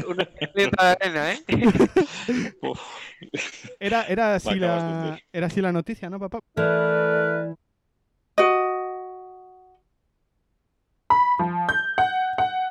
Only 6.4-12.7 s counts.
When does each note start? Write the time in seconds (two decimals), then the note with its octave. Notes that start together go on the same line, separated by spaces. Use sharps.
6.57 E3 A3 E4 A#4 B4 D5
8.38 F#4 D#5
11.10 B5
11.39 F3
11.69 G6
11.98 F#5
12.38 F#5